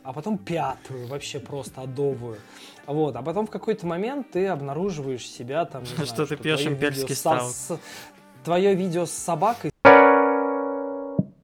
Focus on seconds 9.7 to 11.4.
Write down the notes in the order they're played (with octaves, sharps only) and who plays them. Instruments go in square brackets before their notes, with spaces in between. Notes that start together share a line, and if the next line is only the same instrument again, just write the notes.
[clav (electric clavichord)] C#4 A#4 B4 C#5 D5 F#5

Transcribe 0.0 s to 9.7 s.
А потом пятую, вообще просто адовую. Вот, а потом в какой-то момент ты обнаруживаешь себя там, не знаю, Что ты пьешь имперский видео со- твое видео с собакой